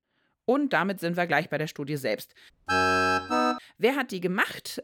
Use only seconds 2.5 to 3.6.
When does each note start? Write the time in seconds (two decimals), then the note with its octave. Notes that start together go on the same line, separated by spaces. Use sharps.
2.69 F#2 G#5 E6 G6
3.30 B3 D#4 E6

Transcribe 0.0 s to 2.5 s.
Und damit sind wir gleich bei der Studie selbst.